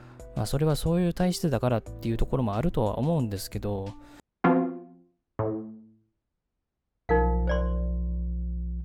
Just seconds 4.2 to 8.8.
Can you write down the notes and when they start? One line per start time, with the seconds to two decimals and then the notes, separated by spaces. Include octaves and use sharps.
4.44 F3 B3 C4 F4 F#4
5.39 A2
7.09 B1 F3 D#4 A#4 F5
7.47 C5 D5 C6